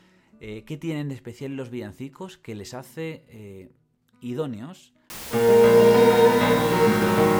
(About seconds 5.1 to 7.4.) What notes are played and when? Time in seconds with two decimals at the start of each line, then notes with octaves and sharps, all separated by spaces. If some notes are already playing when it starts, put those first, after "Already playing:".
5.33 A#2 A#4
5.49 G#3
5.63 A#1
5.79 G#3
5.94 B3
6.10 B3
6.25 B3
6.41 A#1
6.56 D#3 A#4
6.72 F#3
6.87 G#2
7.02 F#3
7.18 D#3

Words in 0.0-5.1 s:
eh, ¿qué tienen de especial los villancicos que les hace idóneos